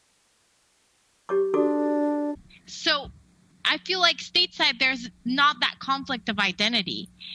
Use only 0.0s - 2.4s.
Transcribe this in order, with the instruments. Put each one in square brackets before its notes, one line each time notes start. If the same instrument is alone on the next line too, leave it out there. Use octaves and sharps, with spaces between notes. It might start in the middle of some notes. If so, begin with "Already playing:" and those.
[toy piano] G4 C#5 D6
[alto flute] D4 [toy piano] F#4 A4 D6